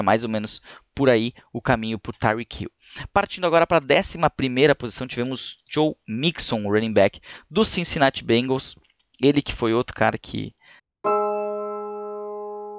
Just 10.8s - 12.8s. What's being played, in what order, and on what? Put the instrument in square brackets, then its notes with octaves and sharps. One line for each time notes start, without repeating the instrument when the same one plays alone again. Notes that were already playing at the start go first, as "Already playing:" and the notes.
[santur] G#3 E6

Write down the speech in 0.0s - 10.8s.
mais ou menos por aí o caminho por Tyreek Hill. Partindo agora para a 11 posição, tivemos Joe Mixon, running back do Cincinnati Bengals. Ele que foi outro cara que.